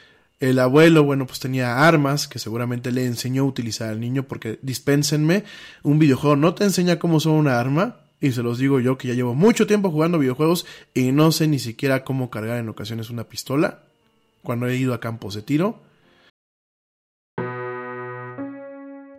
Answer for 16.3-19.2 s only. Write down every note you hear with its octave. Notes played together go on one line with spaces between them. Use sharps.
B2
C#4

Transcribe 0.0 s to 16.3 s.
El abuelo, bueno, pues tenía armas que seguramente le enseñó a utilizar al niño porque dispénsenme, un videojuego no te enseña cómo usar una arma, y se los digo yo que ya llevo mucho tiempo jugando videojuegos y no sé ni siquiera cómo cargar en ocasiones una pistola cuando he ido a campos de tiro.